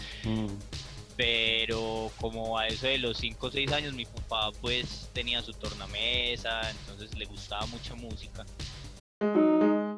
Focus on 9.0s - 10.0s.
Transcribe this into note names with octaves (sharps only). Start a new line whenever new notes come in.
G#3
F#3 D#4
G#3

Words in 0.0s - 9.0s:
Mm pero como a eso de los 5 o 6 años mi papá pues tenía su tornamesa, entonces le gustaba mucha música.